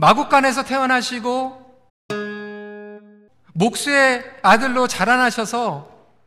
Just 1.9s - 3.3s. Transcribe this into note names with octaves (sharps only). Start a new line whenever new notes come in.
G#3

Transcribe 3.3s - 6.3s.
목수의 아들로 자라나셔서